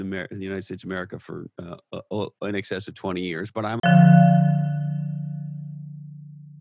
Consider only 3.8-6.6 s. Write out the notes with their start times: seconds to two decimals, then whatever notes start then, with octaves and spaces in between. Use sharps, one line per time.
3.83 D3 F3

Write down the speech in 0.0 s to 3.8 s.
Amer- in the United States of America for uh, uh, in excess of twenty years, but I'm